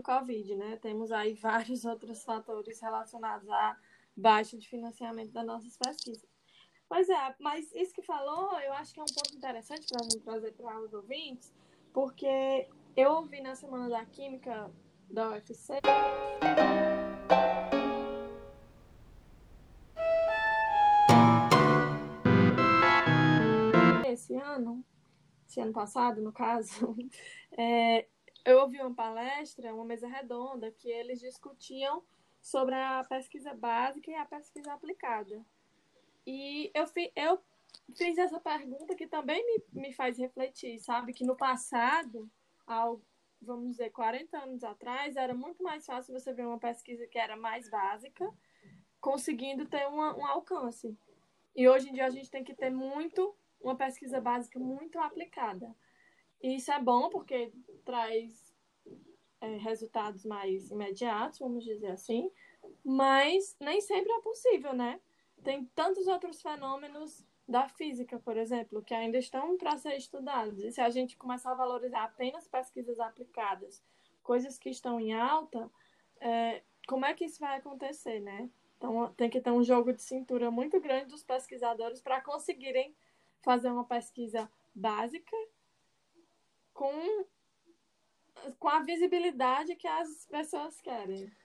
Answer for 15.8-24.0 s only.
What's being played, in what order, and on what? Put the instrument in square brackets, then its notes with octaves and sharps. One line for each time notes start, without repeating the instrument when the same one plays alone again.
[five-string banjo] G#4 A#4 C5 C#5 G#5
D#3 F#5
G3 C4 D#4 E4 D#5
F#3 C5 E5 G5 A5
A#3 C#4 G#4
[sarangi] E5
A5
G#5
[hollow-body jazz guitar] A#2 E3
[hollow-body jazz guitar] D2 C6 [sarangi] B4
[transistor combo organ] G#2 B2 F3 G3 B3
E4 C5 E6
F4 E5 G#5 A5 B5 C#6
B2 D#3 G#5
A3
E3 F3 A#3 E4 F4 C5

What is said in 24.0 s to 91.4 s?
esse ano, esse ano passado, no caso, é, eu ouvi uma palestra, uma mesa redonda, que eles discutiam sobre a pesquisa básica e a pesquisa aplicada. E eu, fi, eu fiz essa pergunta que também me, me faz refletir, sabe? Que no passado, ao, vamos dizer, 40 anos atrás, era muito mais fácil você ver uma pesquisa que era mais básica, conseguindo ter uma, um alcance. E hoje em dia a gente tem que ter muito, uma pesquisa básica muito aplicada. E isso é bom porque traz é, resultados mais imediatos, vamos dizer assim, mas nem sempre é possível, né? Tem tantos outros fenômenos da física, por exemplo, que ainda estão para ser estudados. E se a gente começar a valorizar apenas pesquisas aplicadas, coisas que estão em alta, é, como é que isso vai acontecer, né? Então, tem que ter um jogo de cintura muito grande dos pesquisadores para conseguirem fazer uma pesquisa básica com, com a visibilidade que as pessoas querem.